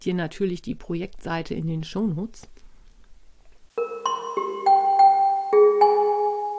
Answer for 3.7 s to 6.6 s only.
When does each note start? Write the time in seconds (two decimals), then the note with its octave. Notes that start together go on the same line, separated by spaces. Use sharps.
3.78 A#4
4.06 C6
4.37 G4
4.66 G5
4.99 G5
5.53 G#4
5.81 G#5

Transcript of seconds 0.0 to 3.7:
dir natürlich die Projektseite in den Shownotes.